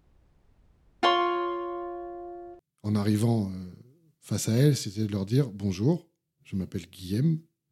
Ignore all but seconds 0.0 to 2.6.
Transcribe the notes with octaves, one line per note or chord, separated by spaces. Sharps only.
F4 C#5 C6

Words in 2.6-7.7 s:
en arrivant face à elles, c'était de leur dire Bonjour, je m'appelle Guillaume,